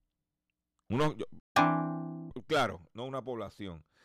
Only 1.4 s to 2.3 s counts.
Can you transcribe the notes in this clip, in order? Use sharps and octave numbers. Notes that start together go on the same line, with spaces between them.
E3 C4 D4 G#5